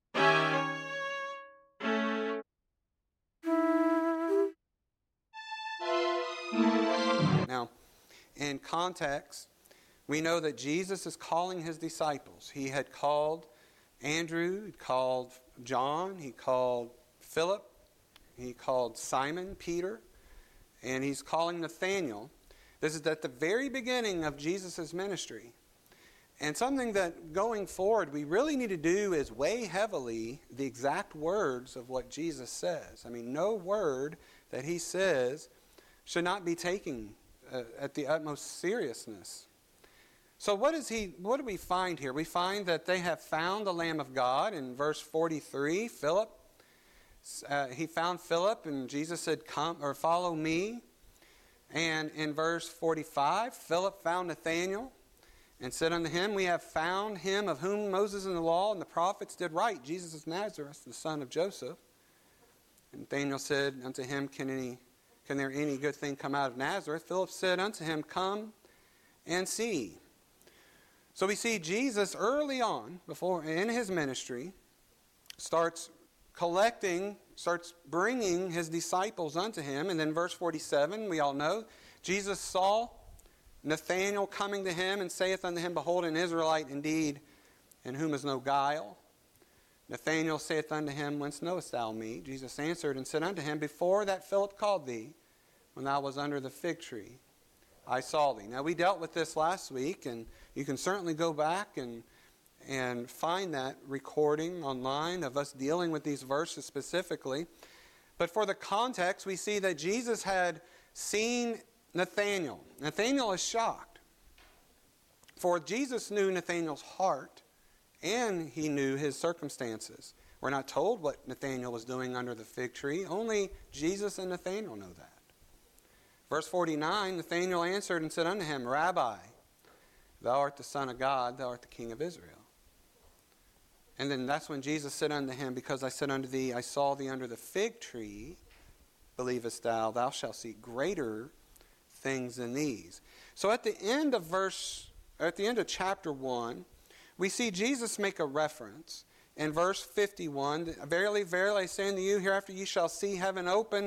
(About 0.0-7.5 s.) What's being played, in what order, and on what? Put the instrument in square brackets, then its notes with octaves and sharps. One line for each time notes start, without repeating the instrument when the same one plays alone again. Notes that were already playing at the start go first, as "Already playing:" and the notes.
[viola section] D#3 C#4 G4 E5 G#5
C#5
A3 C#4
[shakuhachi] D#4 [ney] E4
[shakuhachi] G4
[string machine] A5
F4 B4 E5 C6
D#6
A3 A#3 E4 A5
C5 F5 C6 D6 B6 C7
E2 A2 D3 D#3 F#3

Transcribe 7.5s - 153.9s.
Now, in context, we know that Jesus is calling his disciples. He had called Andrew, he called John, he called Philip, he called Simon, Peter, and he's calling Nathanael. This is at the very beginning of Jesus' ministry. And something that going forward we really need to do is weigh heavily the exact words of what Jesus says. I mean, no word that he says should not be taken uh, at the utmost seriousness. So what is he what do we find here? We find that they have found the lamb of God in verse 43, Philip uh, he found Philip and Jesus said come or follow me. And in verse 45, Philip found Nathanael and said unto him, We have found him of whom Moses and the law and the prophets did write, Jesus of Nazareth, the son of Joseph. And Nathanael said unto him, Can, any, can there any good thing come out of Nazareth? Philip said unto him, Come and see. So we see Jesus early on, before in his ministry, starts collecting, starts bringing his disciples unto him. And then, verse 47, we all know, Jesus saw Nathanael coming to him and saith unto him, Behold, an Israelite indeed, in whom is no guile. Nathanael saith unto him, Whence knowest thou me? Jesus answered and said unto him, Before that Philip called thee, when thou was under the fig tree, I saw thee. Now, we dealt with this last week, and you can certainly go back and and find that recording online of us dealing with these verses specifically. But for the context, we see that Jesus had seen Nathanael. Nathanael is shocked. For Jesus knew Nathanael's heart and he knew his circumstances. We're not told what Nathanael was doing under the fig tree. Only Jesus and Nathanael know that. Verse 49 Nathanael answered and said unto him, Rabbi, thou art the Son of God, thou art the King of Israel. And then that's when Jesus said unto him, Because I said unto thee, I saw thee under the fig tree, believest thou, thou shalt see greater things than these. So at the end of verse, at the end of chapter 1, we see Jesus make a reference. In verse 51, Verily, verily, I say unto you, hereafter ye shall see heaven open